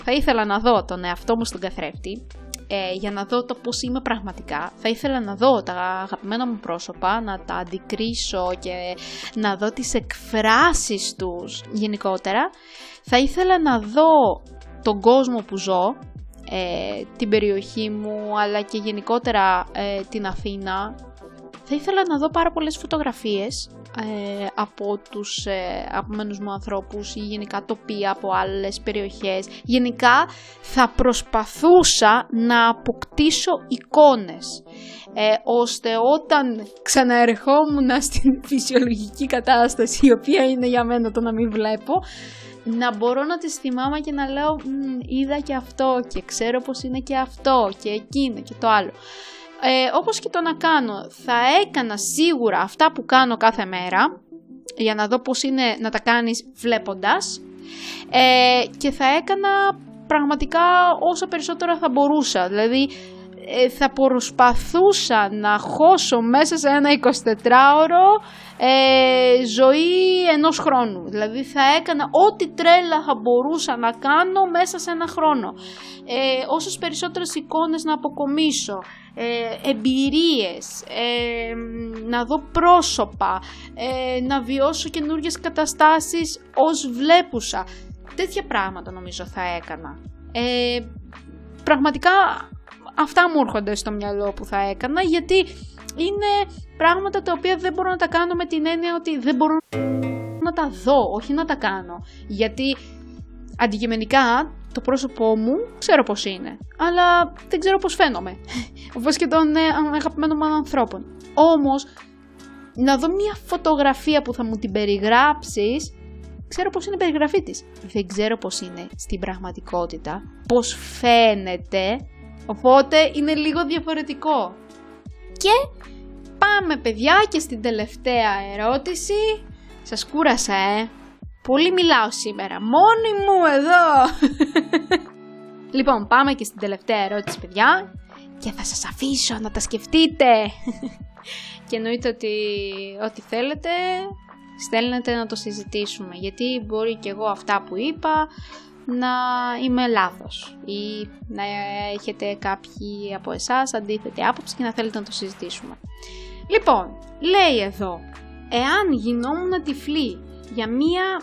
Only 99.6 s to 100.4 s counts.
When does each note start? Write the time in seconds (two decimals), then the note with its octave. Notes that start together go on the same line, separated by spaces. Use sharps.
99.72 A2 C4
100.03 A#3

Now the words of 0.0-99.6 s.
Θα ήθελα να δω τον εαυτό μου στον καθρέφτη, ε, για να δω το πώς είμαι πραγματικά. Θα ήθελα να δω τα αγαπημένα μου πρόσωπα, να τα αντικρίσω και να δω τις εκφράσεις τους γενικότερα. Θα ήθελα να δω τον κόσμο που ζω, ε, την περιοχή μου, αλλά και γενικότερα ε, την Αθήνα. Θα ήθελα να δω πάρα πολλές φωτογραφίες ε, από τους ε, αγαπημένους μου ανθρώπους ή γενικά τοπία από άλλες περιοχές. Γενικά θα προσπαθούσα να αποκτήσω εικόνες ε, ώστε όταν ξαναερχόμουν στην φυσιολογική κατάσταση η οποία είναι για μένα το να μην βλέπω να μπορώ να τις θυμάμαι και να λέω είδα και αυτό και ξέρω πως είναι και αυτό και εκείνο και το άλλο ε, όπως και το να κάνω, θα έκανα σίγουρα αυτά που κάνω κάθε μέρα, για να δω πώς είναι να τα κάνεις βλέποντας, ε, και θα έκανα πραγματικά όσα περισσότερα θα μπορούσα. Δηλαδή ε, θα προσπαθούσα να χώσω μέσα σε ένα 24ωρο ε, ζωή ενός χρόνου. Δηλαδή θα έκανα ό,τι τρέλα θα μπορούσα να κάνω μέσα σε ένα χρόνο. Ε, όσες περισσότερες εικόνες να αποκομίσω, ε, εμπειρίες, ε, να δω πρόσωπα, ε, να βιώσω καινούργιες καταστάσεις ως βλέπουσα. Τέτοια πράγματα νομίζω θα έκανα. Ε, πραγματικά αυτά μου έρχονται στο μυαλό που θα έκανα γιατί είναι πράγματα τα οποία δεν μπορώ να τα κάνω με την έννοια ότι δεν μπορώ